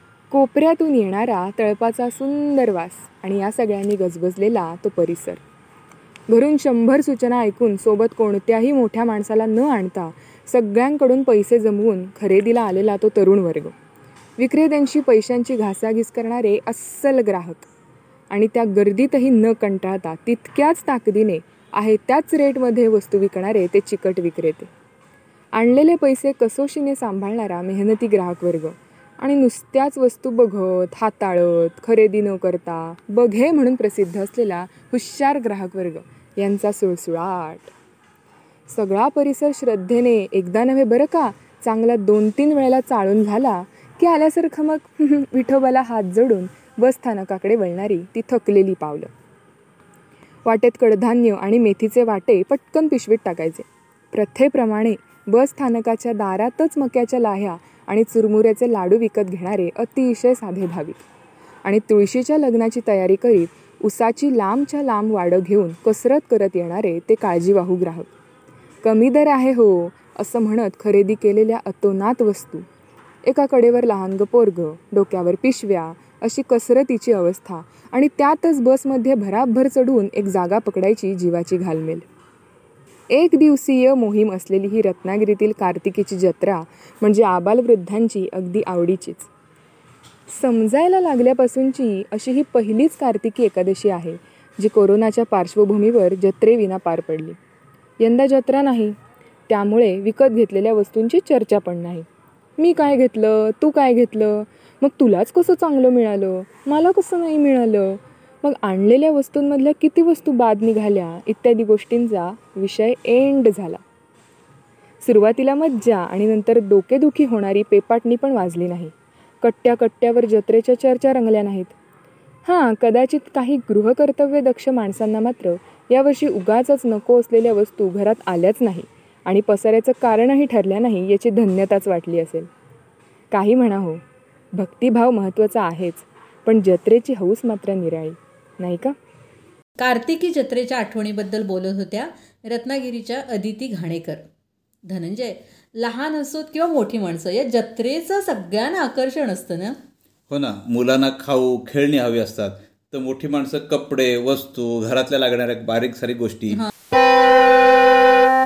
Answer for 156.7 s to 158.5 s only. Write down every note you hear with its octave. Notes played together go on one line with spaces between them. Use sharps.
C4 B4